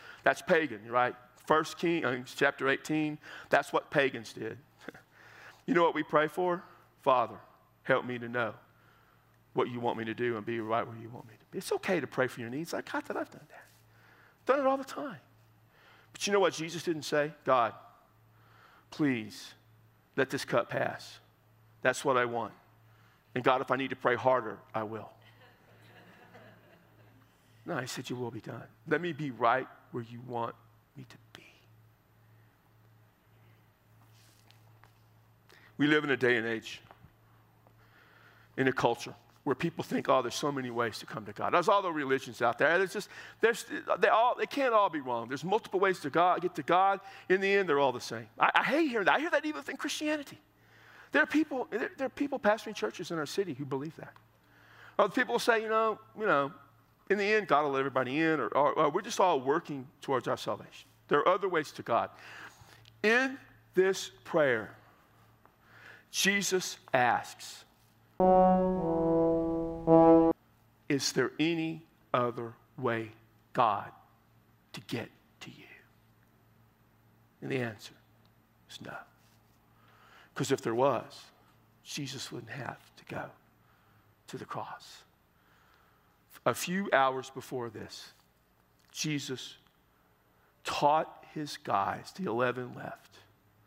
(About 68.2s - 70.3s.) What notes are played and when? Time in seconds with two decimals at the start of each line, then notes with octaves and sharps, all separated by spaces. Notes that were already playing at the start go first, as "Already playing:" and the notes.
Already playing: F#3
68.77 E3
69.87 E3